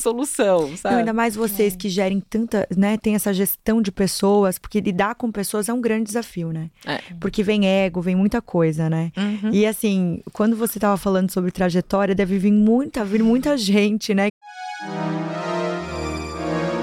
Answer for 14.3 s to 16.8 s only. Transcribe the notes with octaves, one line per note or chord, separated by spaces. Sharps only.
F#5 G#5
E3 G3 D#4
F3 F4 A#4 D#5 E5
D#2 D6 D7 D#7
E3 F3 A#3 D#4 C#5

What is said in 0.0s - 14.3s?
solução, sabe? Não, ainda mais vocês é. que gerem tanta, né, tem essa gestão de pessoas, porque lidar com pessoas é um grande desafio, né? É. Porque vem ego, vem muita coisa, né? Uhum. E assim, quando você tava falando sobre trajetória, deve vir muita, vir muita gente, né,